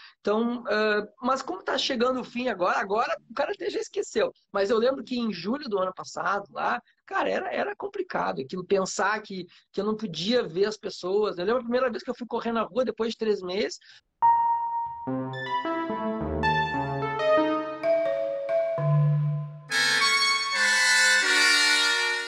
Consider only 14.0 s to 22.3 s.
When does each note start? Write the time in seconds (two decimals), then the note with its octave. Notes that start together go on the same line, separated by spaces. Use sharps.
14.22 A#5
15.07 C3
15.33 A6
15.46 B5
15.65 E4
15.90 A3
16.21 D#2
16.43 A5
16.74 C#3
17.02 A4
17.19 D#5
17.37 D#4
17.83 E5
18.05 C#5
18.49 E5
18.78 D3
19.71 A3 B3 C4 A4 A#4 G#5
20.01 C#6
20.54 G#3 C5 F#5 A5 B5
21.22 D4 F#4 A#4